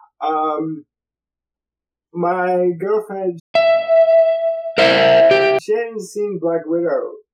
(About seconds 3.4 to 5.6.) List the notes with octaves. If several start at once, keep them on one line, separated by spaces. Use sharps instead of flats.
E5
A#4 C5 E5
G4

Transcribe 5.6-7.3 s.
she hadn't seen Black Widow,